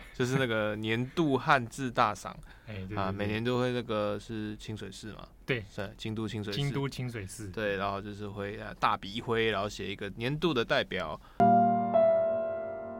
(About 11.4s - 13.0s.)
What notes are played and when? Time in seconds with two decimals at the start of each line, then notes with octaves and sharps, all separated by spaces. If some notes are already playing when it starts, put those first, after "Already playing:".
Already playing: A#2 G3 F5
11.94 E5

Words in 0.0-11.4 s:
就是那个 年度汉字大赏，哎，啊，每年都会那个是清水寺嘛，对，是京都清水寺，京都清水寺，对，然后就是会大笔一挥，然后写一个年度的代表